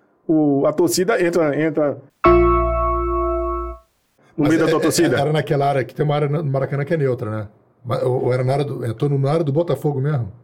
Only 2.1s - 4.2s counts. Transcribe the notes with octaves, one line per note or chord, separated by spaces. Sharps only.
A#1 F4 E5 C#6 E6